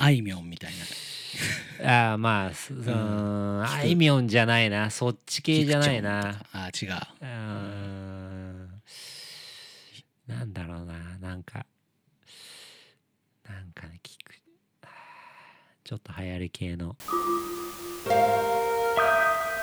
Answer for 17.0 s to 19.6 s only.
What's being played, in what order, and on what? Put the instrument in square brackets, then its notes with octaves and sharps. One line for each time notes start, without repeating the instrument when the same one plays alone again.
[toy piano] F4 D6 D#6
[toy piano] G4 [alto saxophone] A#4 [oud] C5 F5
[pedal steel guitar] E5 D#6 G6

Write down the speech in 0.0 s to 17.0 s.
あいみょんみたいな。ああまあすうん。あいみょんじゃないな。そっち系じゃないな。あー違う。うー。んなんだろうななんかなんかね聞く。ちょっと流行り系の。